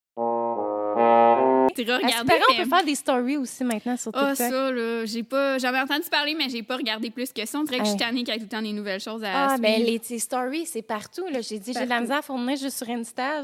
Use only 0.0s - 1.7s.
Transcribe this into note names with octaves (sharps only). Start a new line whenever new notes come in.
A#2
G#2
A#2
C3